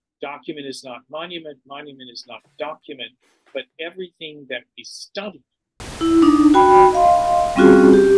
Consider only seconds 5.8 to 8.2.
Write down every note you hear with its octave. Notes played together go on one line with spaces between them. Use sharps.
E4
D4 D#4
F#4 G5 B5
D#5 F5 C6
G3 C4 C#4 F4 F#4 G#4
G4